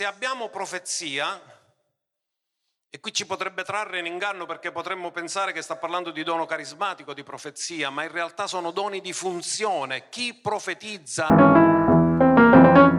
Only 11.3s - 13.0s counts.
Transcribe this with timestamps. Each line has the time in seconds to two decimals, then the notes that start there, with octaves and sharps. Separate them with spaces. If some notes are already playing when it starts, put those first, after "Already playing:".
Already playing: G#1 G#2 E3
11.38 C#4
11.55 E4
11.88 E2 E3
12.20 C4
12.37 A#3
12.53 F2 E3 C4
12.64 C4
12.75 C#4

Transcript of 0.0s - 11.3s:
abbiamo profezia, e qui ci potrebbe trarre in inganno perché potremmo pensare che sta parlando di dono carismatico, di profezia, ma in realtà sono doni di funzione. Chi profetizza